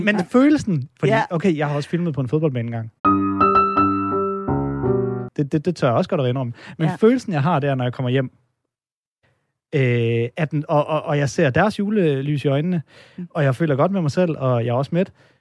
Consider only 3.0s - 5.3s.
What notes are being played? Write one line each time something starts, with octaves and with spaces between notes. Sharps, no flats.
G2 D#6
G3 E6
E6
G2 E6
G3
C#2
B2 G3